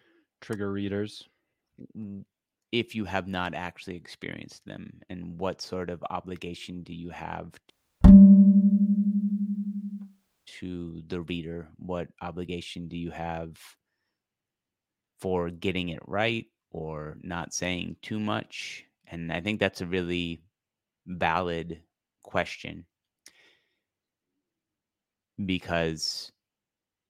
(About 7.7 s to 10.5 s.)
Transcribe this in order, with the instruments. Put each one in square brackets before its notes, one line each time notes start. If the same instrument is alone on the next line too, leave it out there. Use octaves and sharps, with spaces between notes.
[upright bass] G3 G#3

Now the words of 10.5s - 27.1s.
to the reader? What obligation do you have for getting it right or not saying too much? And i think that's a really valid question because